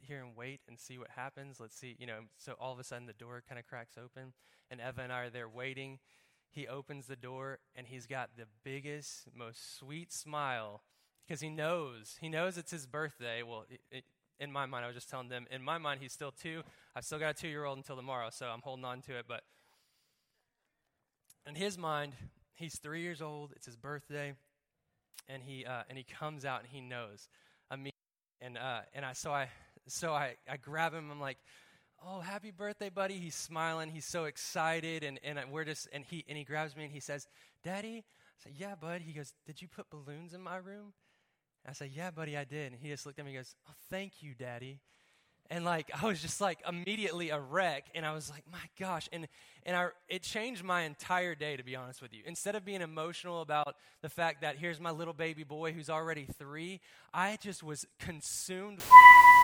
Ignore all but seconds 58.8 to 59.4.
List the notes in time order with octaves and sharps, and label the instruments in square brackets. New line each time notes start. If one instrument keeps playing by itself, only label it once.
[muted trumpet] B5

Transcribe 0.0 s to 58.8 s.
here and wait and see what happens. Let's see, you know. So all of a sudden the door kind of cracks open, and Eva and I are there waiting. He opens the door, and he's got the biggest, most sweet smile because he knows he knows it's his birthday. Well, it, it, in my mind, I was just telling them. In my mind, he's still two. I've still got a two-year-old until tomorrow, so I'm holding on to it. But in his mind, he's three years old. It's his birthday, and he uh, and he comes out and he knows and uh, and I so I so I, I grab him. I'm like, oh, happy birthday, buddy. He's smiling. He's so excited, and and we're just and he and he grabs me and he says, Daddy. I said, Yeah, bud. He goes, Did you put balloons in my room? I said, Yeah, buddy, I did. And he just looked at me and goes, Oh, thank you, Daddy and like i was just like immediately a wreck and i was like my gosh and and I, it changed my entire day to be honest with you. Instead of being emotional about the fact that here's my little baby boy who's already three i just was consumed